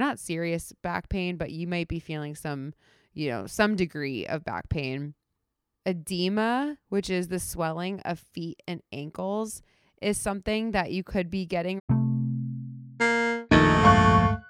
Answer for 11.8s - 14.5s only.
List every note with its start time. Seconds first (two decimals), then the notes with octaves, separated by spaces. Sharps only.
11.89 C3 A3
13.00 A#3
13.51 A#1 F2 D#3 A3
13.83 D1 G2 G#3 F5 C#6 F#6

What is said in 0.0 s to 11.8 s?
not serious back pain but you might be feeling some you know some degree of back pain edema which is the swelling of feet and ankles is something that you could be getting